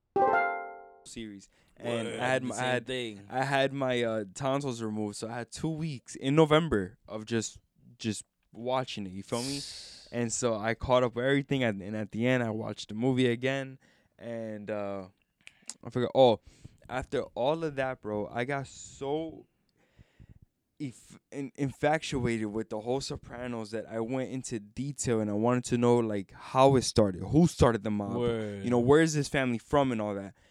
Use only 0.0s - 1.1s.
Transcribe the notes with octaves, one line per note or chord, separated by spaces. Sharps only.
G4
C5
A4
F5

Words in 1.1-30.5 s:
series. And Word, I had my, I had thing. I had my uh, tonsils removed, so I had two weeks in November of just just watching it. You feel me? And so I caught up with everything, and, at the end, I watched the movie again, and uh, I forgot. Oh, after all of that, bro, I got so if in, infatuated with the whole Sopranos that I went into detail and I wanted to know like how it started, who started the mob, Word. you know, where is this family from, and all that.